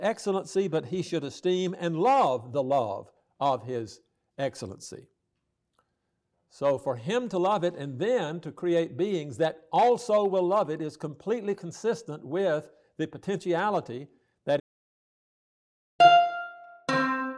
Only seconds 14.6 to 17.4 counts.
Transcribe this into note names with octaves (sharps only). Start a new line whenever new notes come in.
F5
C4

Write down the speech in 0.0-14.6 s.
excellency, but He should esteem and love the love of His excellency. So, for Him to love it and then to create beings that also will love it is completely consistent with the potentiality that